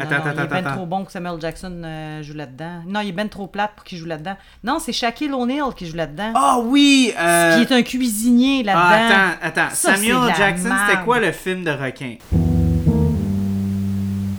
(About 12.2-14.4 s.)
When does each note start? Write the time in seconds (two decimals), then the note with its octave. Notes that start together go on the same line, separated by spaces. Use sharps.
12.31 C#2 F#2 E3 B3
12.86 E2 D#3 A3 A#3
13.14 G2